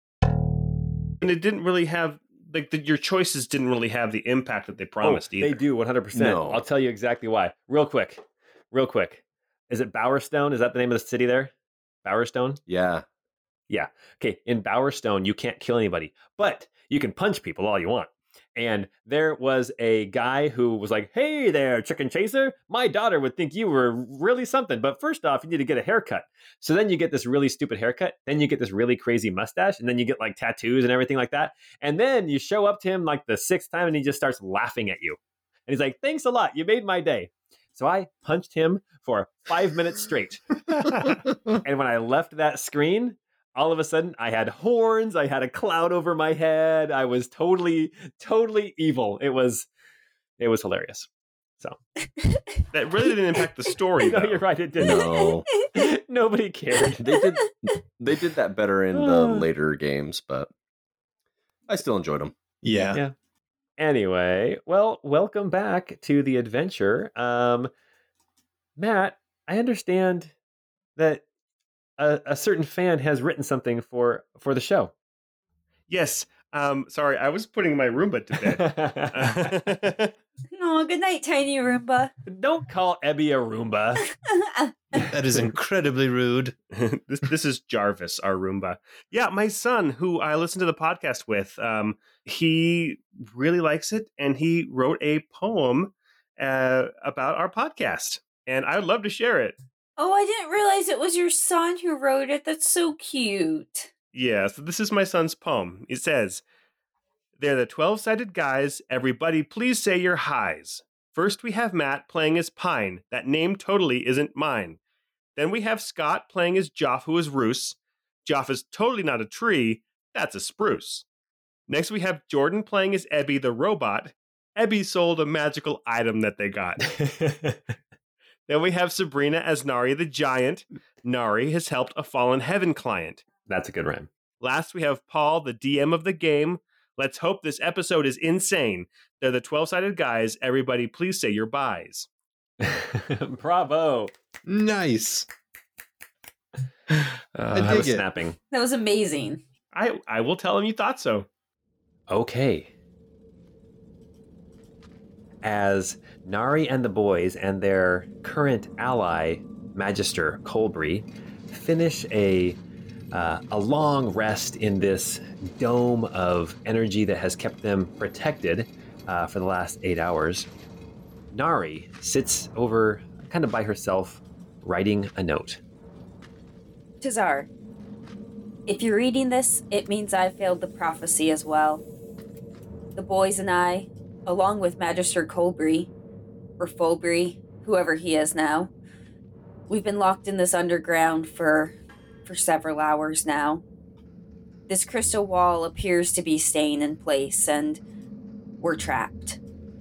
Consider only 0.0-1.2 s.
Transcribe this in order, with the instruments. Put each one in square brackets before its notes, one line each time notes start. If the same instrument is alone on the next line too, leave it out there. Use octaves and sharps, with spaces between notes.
[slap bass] D#1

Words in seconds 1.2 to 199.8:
and it didn't really have like the, your choices didn't really have the impact that they oh, promised oh, either. They do 100%. No. I'll tell you exactly why. Real quick. Real quick. Is it Bowerstone? Is that the name of the city there? Bowerstone? Yeah. Yeah. Okay, in Bowerstone, you can't kill anybody, but you can punch people all you want. And there was a guy who was like, Hey there, chicken chaser. My daughter would think you were really something, but first off, you need to get a haircut. So then you get this really stupid haircut. Then you get this really crazy mustache. And then you get like tattoos and everything like that. And then you show up to him like the sixth time and he just starts laughing at you. And he's like, Thanks a lot. You made my day. So I punched him for five minutes straight. And when I left that screen, all of a sudden I had horns, I had a cloud over my head. I was totally, totally evil. It was it was hilarious. So that really didn't impact the story no, though. you're right, it didn't. No. Nobody cared. They did they did that better in the later games, but I still enjoyed them. Yeah. Yeah. Anyway, well, welcome back to the adventure. Um Matt, I understand that a, a certain fan has written something for for the show. Yes. Um sorry, I was putting my Roomba to bed. oh, good night, tiny Roomba. Don't call Ebby a Roomba. That is incredibly rude. this this is Jarvis, our Roomba. Yeah, my son, who I listen to the podcast with, um, he really likes it, and he wrote a poem uh, about our podcast, and I would love to share it. Oh, I didn't realize it was your son who wrote it. That's so cute. Yeah, so this is my son's poem. It says, They're the 12 sided guys. Everybody, please say your highs. First, we have Matt playing as Pine. That name totally isn't mine. Then we have Scott playing as Joff, who is Roos. Joff is totally not a tree. That's a spruce. Next, we have Jordan playing as Ebby, the robot. Ebby sold a magical item that they got. then we have Sabrina as Nari, the giant. Nari has helped a fallen heaven client. That's a good rhyme. Last, we have Paul, the DM of the game. Let's hope this episode is insane. They're the 12 sided guys. Everybody, please say your buys. Bravo. Nice. Uh, I I was it. snapping. That was amazing. I I will tell him you thought so. Okay. As Nari and the boys and their current ally, Magister Colbury, finish a uh, a long rest in this dome of energy that has kept them protected uh, for the last eight hours, Nari sits over kind of by herself, writing a note. Tazar, if you're reading this, it means I failed the prophecy as well. The boys and I, along with Magister Colbury, or Folbury, whoever he is now, we've been locked in this underground for for several hours now. This crystal wall appears to be staying in place, and we're trapped.